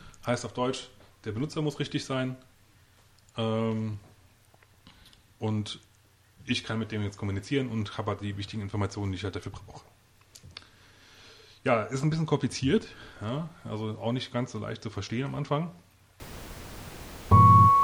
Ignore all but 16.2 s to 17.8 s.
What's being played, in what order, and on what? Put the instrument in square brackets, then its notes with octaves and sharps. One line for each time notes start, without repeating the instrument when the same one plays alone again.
[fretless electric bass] G2 A#2 E3 [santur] B4 C#6